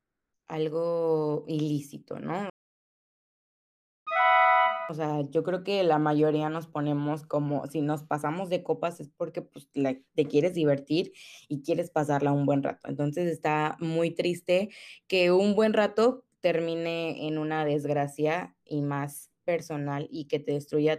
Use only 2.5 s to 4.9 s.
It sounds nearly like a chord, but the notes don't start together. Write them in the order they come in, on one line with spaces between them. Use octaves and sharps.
D#6 E5 F#5 B5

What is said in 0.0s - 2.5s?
algo ilícito, ¿no?